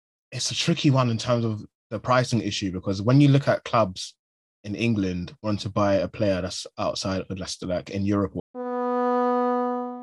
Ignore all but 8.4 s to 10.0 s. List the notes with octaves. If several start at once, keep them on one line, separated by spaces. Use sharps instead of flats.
B3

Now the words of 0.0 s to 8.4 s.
it's a tricky one in terms of the pricing issue because when you look at clubs in England want to buy a player that's outside of Leicester, like in Europe or